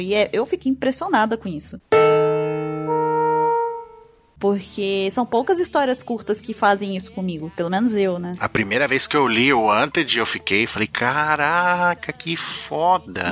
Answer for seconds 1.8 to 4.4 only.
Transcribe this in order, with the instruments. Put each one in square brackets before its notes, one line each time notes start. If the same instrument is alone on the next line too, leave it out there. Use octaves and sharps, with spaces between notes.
[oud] D#3 [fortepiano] A4
[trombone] A#4